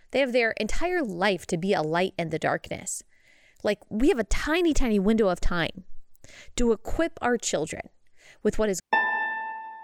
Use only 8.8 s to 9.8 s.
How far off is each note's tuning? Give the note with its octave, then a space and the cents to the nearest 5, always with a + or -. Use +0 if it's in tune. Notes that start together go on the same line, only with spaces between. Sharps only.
A5 +15